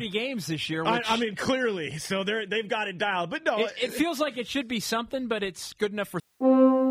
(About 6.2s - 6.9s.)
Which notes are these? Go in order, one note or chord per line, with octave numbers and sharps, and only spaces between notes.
C4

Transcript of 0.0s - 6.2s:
thirty games this year. I, which- I mean, clearly, so they're they've got it dialed. But no, it, it feels like it should be something, but it's good enough for